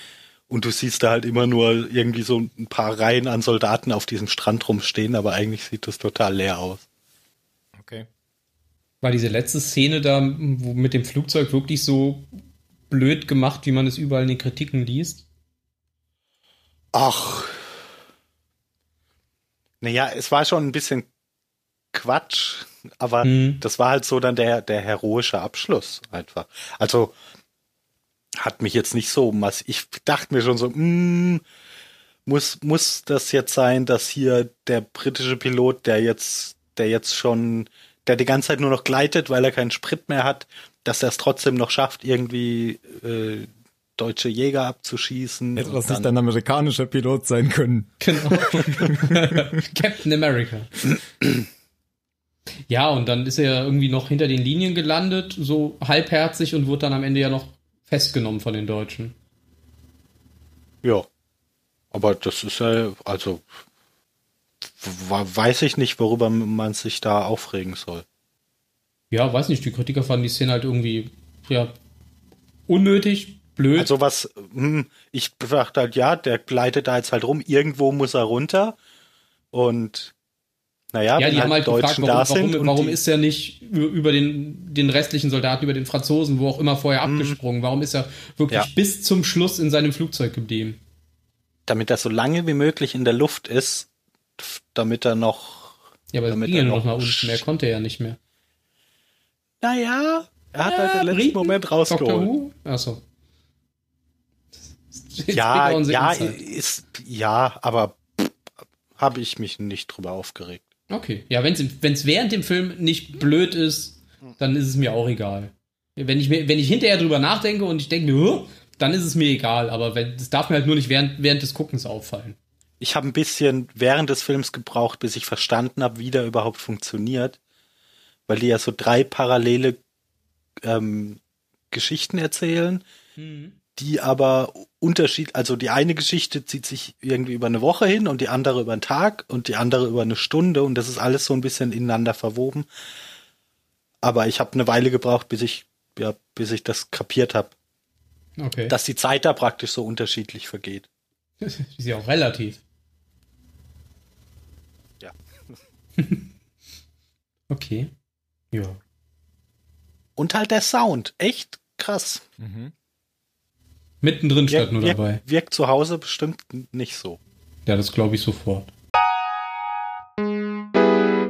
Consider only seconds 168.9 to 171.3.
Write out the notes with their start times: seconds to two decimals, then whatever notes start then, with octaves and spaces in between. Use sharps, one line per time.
168.94 F#5 G#5 A#5 D#6 D#7
170.18 G#3
170.74 G3 B3 E4 G#4 B4